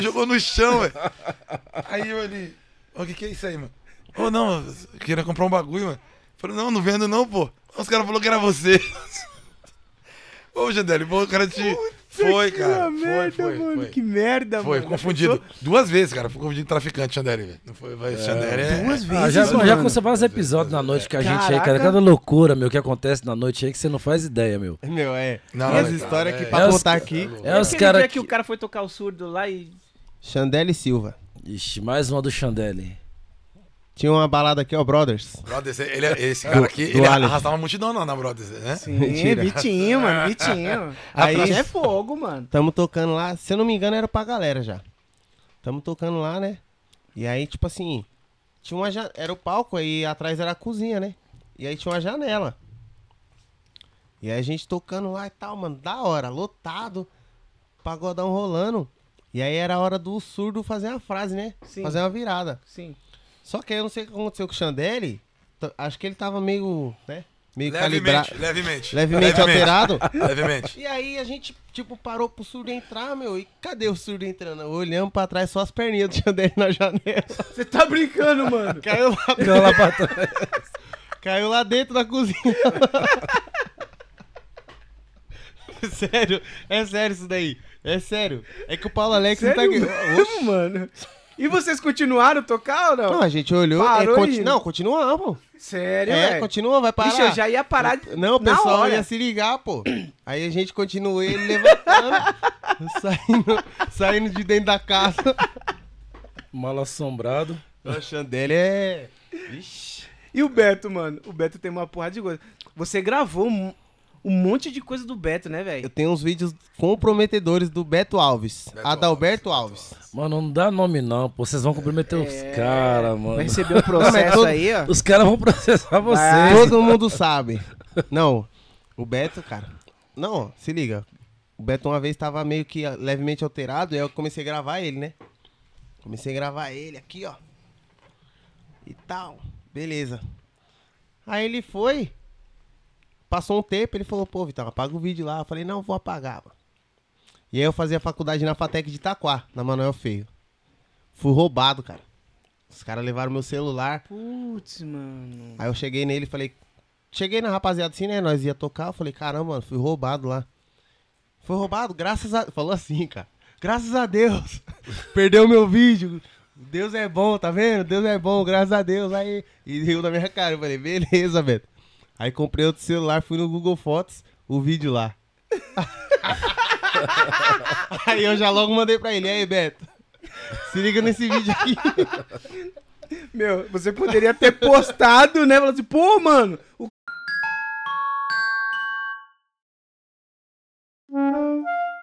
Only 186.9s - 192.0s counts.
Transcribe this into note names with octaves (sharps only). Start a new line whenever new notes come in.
F6
G#6
A5
C#6
G6
F#7
C#4
D4
F5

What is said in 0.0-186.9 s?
jogou no chão, velho. Aí eu ali, o que que é isso aí, mano? Ô, não, eu queria comprar um bagulho, mano. Falei, não, não vendo não, pô. Os caras falaram que era você. Ô, Jandele, o cara te... Foi, cara. Que Foi, merda, foi, mano. foi. Que merda, Foi, mano. confundido. Duas vezes, cara. Fui confundido com traficante, velho. Não foi, vai, Chandelle é... Duas vezes, Ah, já, mano. já aconteceu vários episódios na noite que a gente aí, cara. Caraca. Cada loucura, meu, que acontece na noite aí que você não faz ideia, meu. Meu, é. Não, Tem as não, histórias é- que é pra os- contar aqui. É os Aquele caras que... que o cara foi tocar o surdo lá e... Chandelle Silva. Ixi, mais uma do Chandelle. Tinha uma balada aqui, ó, Brothers. Brother, esse, ele, é- esse cara aqui, do ele Alex. arrastava uma multidão não, na Brothers, né? Sim, Mentira. Vitinho, mano, Vitinho. Aí- Aí é fogo, mano. Tamo tocando lá, se eu não me engano, era pra galera já. Tamo tocando lá, né? E aí, tipo assim, tinha uma ja- era o palco, aí atrás era a cozinha, né? E aí tinha uma janela. E aí a gente tocando lá e tal, mano, da hora, lotado, pagodão rolando. E aí era a hora do surdo fazer uma frase, né? Sim. Fazer uma virada. Sim. Só que aí eu não sei o que aconteceu com o Chandelle. t- Acho que ele tava meio, né? Meio Levemente, calibrado. levemente. Levemente alterado. Levemente. E aí a gente, tipo, parou pro surdo entrar, meu. E cadê o surdo entrando? Olhamos pra trás, só as perninhas do Chandelle na janela. Você tá brincando, mano. Caiu lá, Ficou lá pra trás. caiu lá dentro da cozinha. sério, é sério isso daí. É sério. É que o Paulo Alex não tá Sério aqui. mano? E vocês continuaram a tocar ou não? Não, a gente olhou. Parou é, conti- e- Não, continuamos. Sério, É, velho? continua, vai parar. Ixi, eu já ia parar de- Não, o na pessoal hora. ia se ligar, pô. Aí a gente continuou ele levantando, saindo, saindo de dentro da casa. Mal assombrado. O Chandelle é. Ixi. E o Beto, mano? O Beto tem uma porrada de coisa. Você gravou um, monte de coisa do Beto, né, Eu velho? tenho uns vídeos comprometedores do Beto Alves. Beto Adalberto Alves, Alves. Mano, não dá nome não, pô. Vocês vão comprometer os É, caras, Vai mano. receber um processo todo- aí, ó. Os caras vão processar Vai. vocês. Todo mundo sabe. Não, o Beto, cara. Não, se liga. O Beto uma vez tava meio que levemente alterado, e aí eu comecei a gravar ele, né? Comecei a gravar ele aqui, ó. E tal. Beleza. Aí ele foi. Passou um tempo, ele falou, pô, Vitão, apaga o vídeo lá. Eu falei, não, vou apagar. mano. E aí eu fazia faculdade na Fatec de Itaquá, na Manuel Feio. Fui roubado, cara. Os caras levaram meu celular. Putz, mano. Aí eu cheguei nele e falei. Cheguei na rapaziada assim, né? Nós ia tocar. Eu falei, caramba, mano, fui roubado lá. Foi roubado, graças a. Falou assim, cara. Graças a Deus. Perdeu meu vídeo. Deus é bom, tá vendo? Deus é bom, graças a Deus. Aí. E riu na minha cara. Eu falei, beleza, Beto. Aí comprei outro celular, fui no Google Fotos, o vídeo lá. aí eu já logo mandei pra ele. E aí, Beto? Se liga nesse vídeo aqui. Meu, você poderia ter postado, né? Falando assim, pô, mano, o